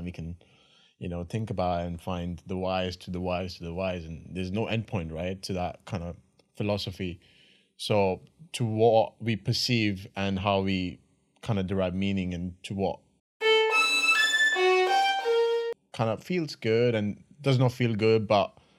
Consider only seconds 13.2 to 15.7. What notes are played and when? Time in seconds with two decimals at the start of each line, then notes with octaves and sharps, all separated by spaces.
13.42 A4
13.72 E6
14.17 A6
14.54 F#4
14.89 G5
15.21 A#4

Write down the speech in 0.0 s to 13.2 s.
And we can, you know, think about and find the whys to the whys to the whys. And there's no endpoint, right, to that kind of philosophy. So to what we perceive and how we kind of derive meaning and to what